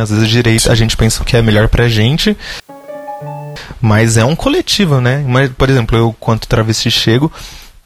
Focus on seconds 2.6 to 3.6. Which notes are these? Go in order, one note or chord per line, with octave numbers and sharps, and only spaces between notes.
C#4 C#5
C#5 D5
C#4
G#5
D3
A5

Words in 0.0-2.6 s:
Às vezes direito a gente pensa o que é melhor pra gente,